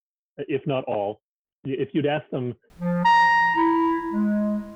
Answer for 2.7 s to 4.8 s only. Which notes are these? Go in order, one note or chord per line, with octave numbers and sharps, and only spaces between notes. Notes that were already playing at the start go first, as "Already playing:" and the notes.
F3
A#5
E4
G#3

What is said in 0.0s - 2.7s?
if not all if you'd ask them